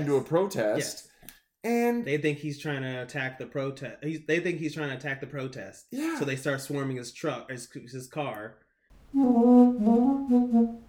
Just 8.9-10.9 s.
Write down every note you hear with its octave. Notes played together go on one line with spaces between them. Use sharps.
C#4
B3
A#3
B3
G#3
A#3
B3
C#4
B3
A#3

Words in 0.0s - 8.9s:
into a protest, Yes. and They think he's trying to attack the protest. They think he's trying to attack the protest. yeah, So they start swarming his truck, his, his car,